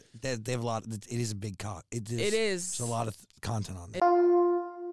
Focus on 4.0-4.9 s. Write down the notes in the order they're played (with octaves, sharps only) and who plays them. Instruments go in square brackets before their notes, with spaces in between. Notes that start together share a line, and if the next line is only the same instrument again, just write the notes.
[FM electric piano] F4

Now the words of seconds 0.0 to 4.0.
They, they have a lot. It is a big cock. It is. It is. There's a lot of th- content on there.